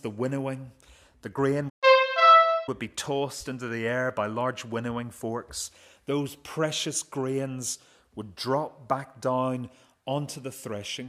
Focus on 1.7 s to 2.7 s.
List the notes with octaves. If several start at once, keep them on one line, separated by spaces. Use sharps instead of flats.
C5
E5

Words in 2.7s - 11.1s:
would be tossed into the air by large winnowing forks. those precious grains would drop back down onto the threshing